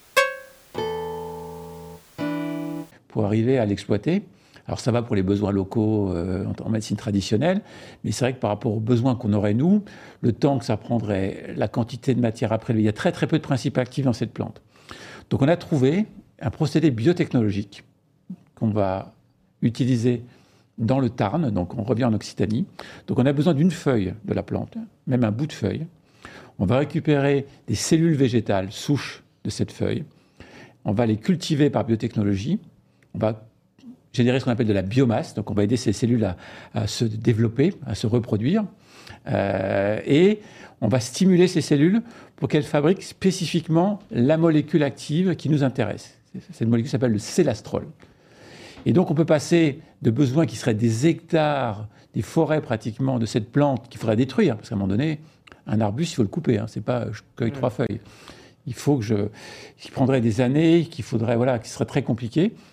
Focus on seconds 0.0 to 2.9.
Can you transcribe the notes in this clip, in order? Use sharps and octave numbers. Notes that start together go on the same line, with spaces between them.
C5 C#5
E2 A4
E3 D4